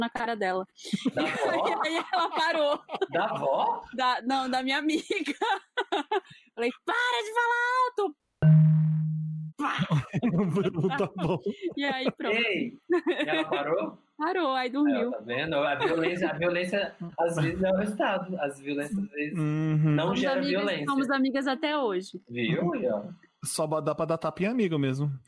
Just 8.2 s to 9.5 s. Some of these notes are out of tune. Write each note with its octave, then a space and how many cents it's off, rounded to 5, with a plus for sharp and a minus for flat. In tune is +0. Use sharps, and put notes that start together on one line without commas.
D#3 +5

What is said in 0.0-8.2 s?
na cara dela. Da e aí ela parou. Da avó? Da, não, da minha amiga. Falei, para de falar alto!